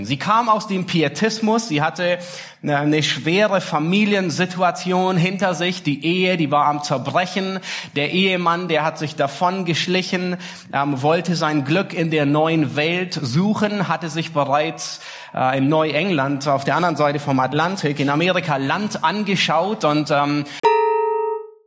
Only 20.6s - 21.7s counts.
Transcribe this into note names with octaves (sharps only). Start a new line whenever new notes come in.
G#4 A4 A#5